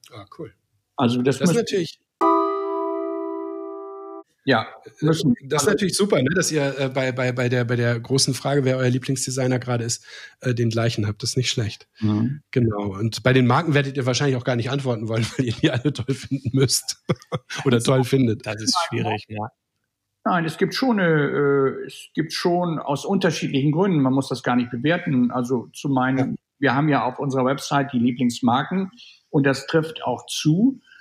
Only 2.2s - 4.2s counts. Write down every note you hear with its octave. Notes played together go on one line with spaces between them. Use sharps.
E4 G4 B5 D#6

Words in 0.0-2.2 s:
Ah, cool. Also das, Das ist natürlich,